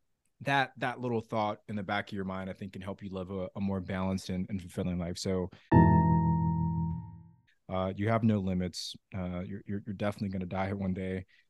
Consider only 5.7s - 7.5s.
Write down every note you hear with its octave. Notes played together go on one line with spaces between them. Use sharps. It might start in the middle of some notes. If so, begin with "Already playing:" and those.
F2 G#2 B2 E3 A5 A#5